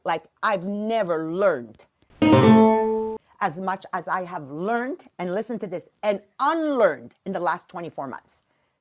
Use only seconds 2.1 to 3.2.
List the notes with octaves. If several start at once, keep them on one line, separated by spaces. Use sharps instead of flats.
D#4
C3
A3